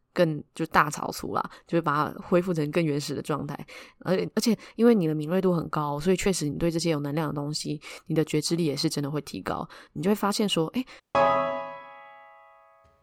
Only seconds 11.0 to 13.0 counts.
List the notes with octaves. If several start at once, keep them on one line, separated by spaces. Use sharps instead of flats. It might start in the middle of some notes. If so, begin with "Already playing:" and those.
C#5 E5 G#5 B5 C#6 D#6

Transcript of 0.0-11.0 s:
更就大扫除啦，就会把它恢复成更原始的状态。而且而且，因为你的敏锐度很高，所以确实你对这些有能量的东西，你的觉知力也是真的会提高。你就会发现说，哎，